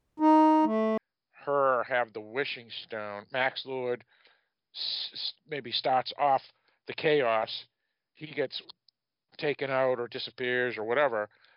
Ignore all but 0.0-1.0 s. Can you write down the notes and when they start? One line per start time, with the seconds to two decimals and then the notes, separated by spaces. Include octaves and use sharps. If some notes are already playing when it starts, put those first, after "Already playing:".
0.20 D#4
0.64 A3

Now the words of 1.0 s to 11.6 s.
her have the wishing stone. Max Lord maybe starts off the chaos, he gets taken out or disappears or whatever,